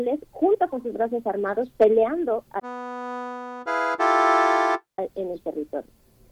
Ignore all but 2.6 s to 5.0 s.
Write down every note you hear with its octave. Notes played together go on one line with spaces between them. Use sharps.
B3
E4 G#4 B4 F5
E4 F4 G4 A4